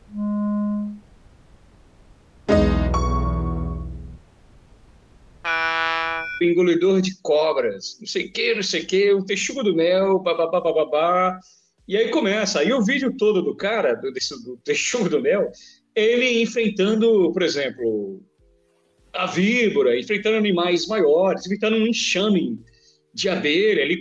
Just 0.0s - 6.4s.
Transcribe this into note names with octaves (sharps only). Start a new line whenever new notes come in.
G#3
B1 E2 G#3 D#4 D#5
C#6
E3 F#6 D7 D#7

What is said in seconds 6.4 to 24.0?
engolidor de cobras, não sei o que, não sei o que, o texugo do mel, babá, babá. E aí começa, aí o vídeo todo do cara, do, desse, do texugo do mel, ele enfrentando, por exemplo, a víbora, enfrentando animais maiores, enfrentando um enxame de abelha, ele